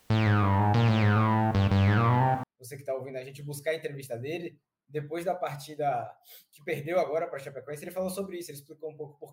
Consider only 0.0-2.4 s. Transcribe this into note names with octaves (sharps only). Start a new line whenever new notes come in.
A2
G#2
G2
G#2
A#2
A2
G#2
A2
G2
G2
G#2
A#2
B2
C3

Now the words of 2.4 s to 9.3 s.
você que está ouvindo a gente buscar a entrevista dele. Depois da partida que perdeu agora para a Chapecoense, ele falou sobre isso, ele explicou um pouco por